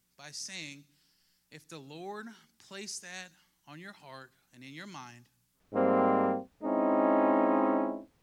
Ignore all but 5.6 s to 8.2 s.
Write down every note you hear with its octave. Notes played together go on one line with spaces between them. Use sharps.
G#2 G3 A#3 C4
G#3 C4 C#4 D#4 E4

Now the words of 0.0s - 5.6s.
by saying, if the Lord placed that on your heart and in your mind,